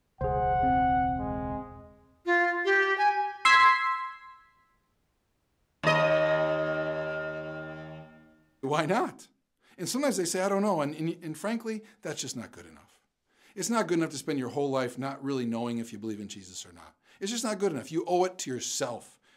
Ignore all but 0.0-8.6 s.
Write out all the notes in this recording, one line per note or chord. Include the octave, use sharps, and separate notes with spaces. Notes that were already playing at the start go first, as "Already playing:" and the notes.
E1 C#2 G#4 C5 F#5
C4
G#3
F4
G4
G#5
C6 E6 G#6 B6 C7
D#2 D#5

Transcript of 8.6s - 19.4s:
Why not? And sometimes they say, I don't know. And, and, and frankly, that's just not good enough. It's not good enough to spend your whole life not really knowing if you believe in Jesus or not. It's just not good enough. You owe it to yourself